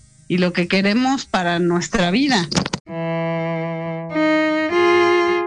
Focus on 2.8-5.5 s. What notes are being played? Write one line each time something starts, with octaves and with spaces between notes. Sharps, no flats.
E3
D#4
F4 G#4